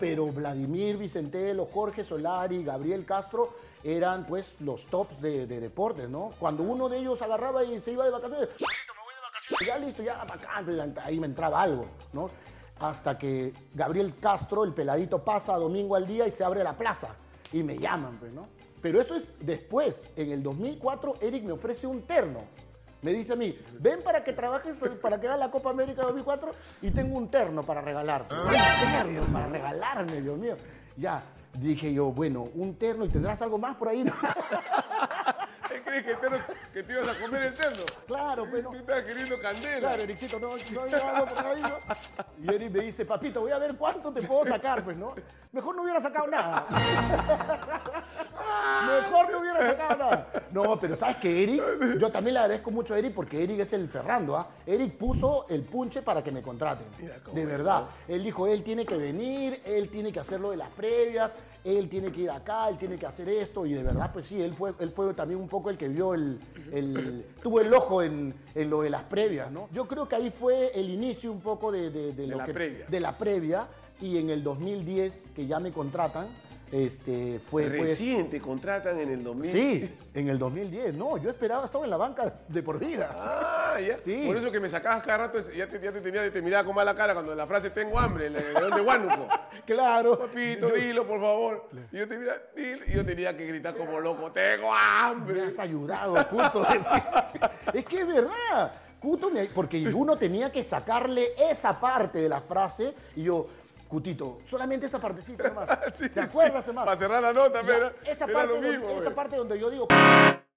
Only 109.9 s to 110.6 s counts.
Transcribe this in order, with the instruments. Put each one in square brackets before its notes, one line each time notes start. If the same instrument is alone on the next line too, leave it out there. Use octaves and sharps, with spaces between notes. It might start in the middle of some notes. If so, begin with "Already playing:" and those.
Already playing: [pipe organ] C#3 F3 G#3 D#4 F#4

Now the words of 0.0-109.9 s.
Pero Vladimir Vicentelo, Jorge Solari, Gabriel Castro eran pues los tops de, de deportes, ¿no? Cuando uno de ellos agarraba y se iba de vacaciones, "Listo, me voy de vacaciones, ya listo, ya bacán, pues, ahí me entraba algo, ¿no? Hasta que Gabriel Castro, el peladito, pasa domingo al día y se abre la plaza y me llaman, pues, ¿no? Pero eso es después, en el 2004, Eric me ofrece un terno. Me dice a mí, ven para que trabajes, para que hagas la Copa América 2004 y tengo un terno para regalarte. Un terno para regalarme, Dios mío. Ya, dije yo, bueno, un terno y tendrás algo más por ahí, ¿no? ¿Qué crees que te, que te ibas a comer el cerdo? Claro, pero Tú estabas queriendo candela. Claro, Ericito, no, no hay algo por ahí, ¿no? Y Eric me dice, papito, voy a ver cuánto te puedo sacar, pues, ¿no? Mejor no hubiera sacado nada. Mejor no hubiera sacado nada. No, pero ¿sabes qué, Eric? Yo también le agradezco mucho a Eric porque Eric es el Ferrando, ¿ah? Eric puso el punche para que me contraten. De verdad. Él dijo, él tiene que venir, él tiene que hacerlo de las previas, él tiene que ir acá, él tiene que hacer esto. Y de verdad, pues sí, él fue, él fue también un poco el que vio el... el- tuvo el ojo en, en lo de las previas, ¿no? Yo creo que ahí fue el inicio un poco de, de- de lo la que... previa. De la previa. Y en el 2010, que ya me contratan, este, fue pues... Recién te contratan en el 2000. Sí, en el 2010. No, yo esperaba, estaba en la banca de por vida. Ah, ya. Sí. Por eso que me sacabas cada rato, ya te, ya te tenía, te miraba con mala cara cuando la frase tengo hambre, el león de Huánuco. Claro. Papito, dilo, por favor. Y yo te mira, dilo. Y yo tenía que gritar como loco, tengo hambre. Me has ayudado, Cuto. es que es verdad. Cuto, me- porque uno tenía que sacarle esa parte de la frase y yo, Cutito, solamente esa partecita nomás. Sí, ¿Te acuerdas, hermano? Para cerrar la nota, pero esa, era parte lo donde, esa parte donde yo digo,